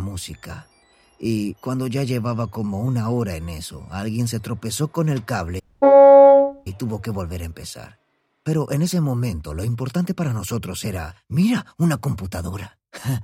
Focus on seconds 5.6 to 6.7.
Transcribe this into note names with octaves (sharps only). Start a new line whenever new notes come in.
C#4